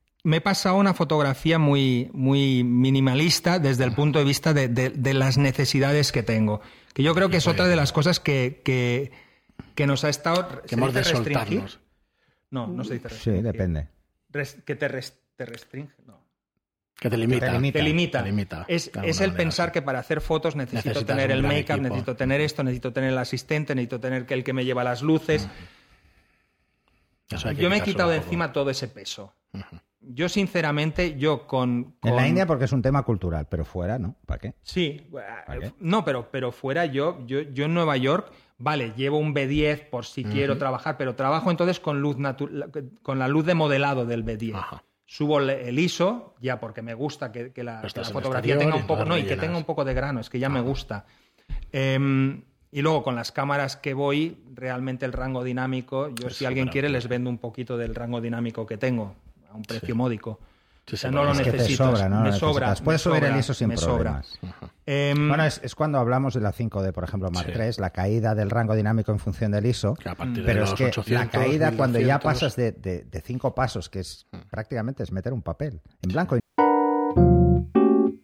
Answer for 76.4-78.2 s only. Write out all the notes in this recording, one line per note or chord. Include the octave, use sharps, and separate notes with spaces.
D4 A#4 B4 F#5 A#5 B5
D#2 C3 F3 F#3 F4 F5
A3 A#3 C#4 F#4 G4